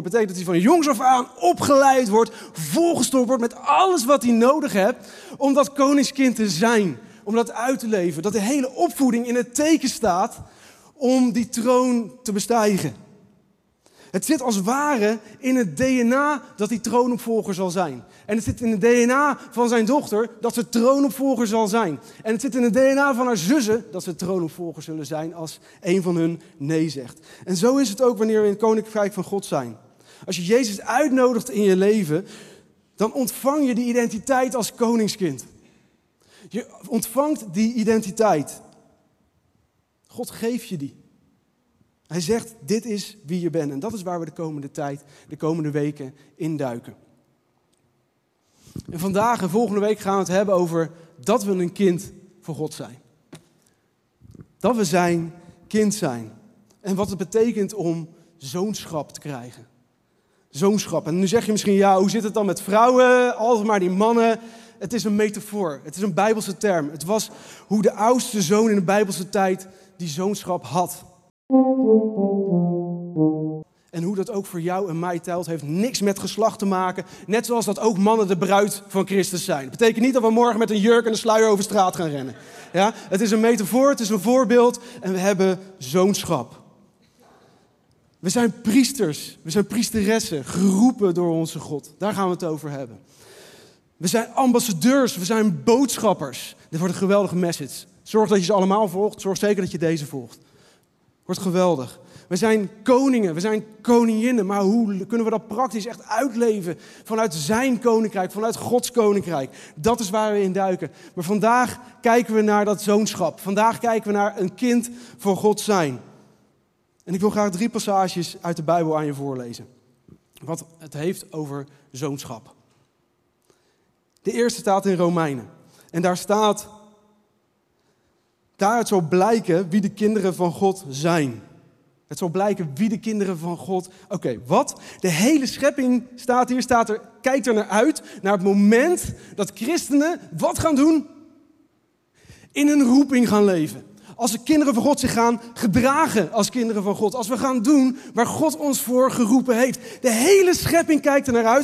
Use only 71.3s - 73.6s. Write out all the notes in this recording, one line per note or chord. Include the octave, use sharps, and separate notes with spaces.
C4
A3
G3
F3
D#3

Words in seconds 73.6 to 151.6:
En hoe dat ook voor jou en mij telt, heeft niks met geslacht te maken. Net zoals dat ook mannen de bruid van Christus zijn. Dat betekent niet dat we morgen met een jurk en een sluier over straat gaan rennen. Ja? Het is een metafoor, het is een voorbeeld en we hebben zoonschap. We zijn priesters, we zijn priesteressen, geroepen door onze God. Daar gaan we het over hebben. We zijn ambassadeurs, we zijn boodschappers. Dit wordt een geweldige message. Zorg dat je ze allemaal volgt, zorg zeker dat je deze volgt. Wordt geweldig. We zijn koningen, we zijn koninginnen, maar hoe kunnen we dat praktisch echt uitleven vanuit zijn koninkrijk, vanuit Gods koninkrijk? Dat is waar we in duiken. Maar vandaag kijken we naar dat zoonschap. Vandaag kijken we naar een kind voor God zijn. En ik wil graag drie passages uit de Bijbel aan je voorlezen. Wat het heeft over zoonschap. De eerste staat in Romeinen. En daar staat, daaruit zal blijken wie de kinderen van God zijn. Het zal blijken wie de kinderen van God. Oké, wat? De hele schepping staat hier, staat er, kijkt er naar uit, naar het moment dat christenen wat gaan doen? In een roeping gaan leven. Als de kinderen van God zich gaan gedragen als kinderen van God. Als we gaan doen waar God ons voor geroepen heeft. De hele schepping kijkt er naar uit.